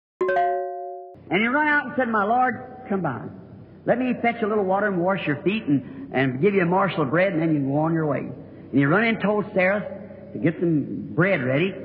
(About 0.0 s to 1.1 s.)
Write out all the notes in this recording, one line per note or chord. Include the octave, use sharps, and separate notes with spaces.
F#4
C#5
F5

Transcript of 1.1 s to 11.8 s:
And he run out and said, My Lord, come by. Let me fetch a little water and wash your feet and, and give you a morsel of bread and then you can go on your way. And he run in and told Sarah to get some bread ready.